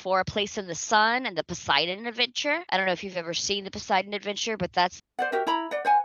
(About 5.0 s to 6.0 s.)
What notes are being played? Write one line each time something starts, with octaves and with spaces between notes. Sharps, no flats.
C5 D5 F#5
F#4 G4 A#4 E5
E4 A#5 B5
D5 F#5
C5 F#5 G#5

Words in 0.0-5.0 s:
for A Place in the Sun and The Poseidon Adventure. I don't know if you've ever seen The Poseidon Adventure, but that's